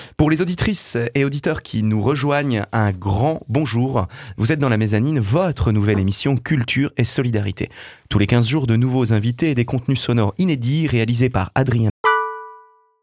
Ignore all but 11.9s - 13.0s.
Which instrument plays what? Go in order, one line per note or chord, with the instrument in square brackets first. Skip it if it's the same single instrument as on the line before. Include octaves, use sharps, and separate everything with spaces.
[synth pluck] A4 B5 D6 F#6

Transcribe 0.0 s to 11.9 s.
Pour les auditrices et auditeurs qui nous rejoignent, un grand bonjour. Vous êtes dans la mezzanine, votre nouvelle émission Culture et Solidarité. Tous les 15 jours, de nouveaux invités et des contenus sonores inédits réalisés par Adrien